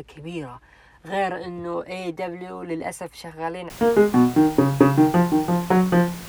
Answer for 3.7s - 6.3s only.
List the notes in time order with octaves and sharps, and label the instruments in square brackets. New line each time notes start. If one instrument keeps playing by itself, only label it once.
[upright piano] A#3
G#3
B2
D#3
C#3
C#3
D#3
F3
D#3
F3
F#3
F3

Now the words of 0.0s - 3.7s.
كبيرة غير إنه AEW للأسف شغالين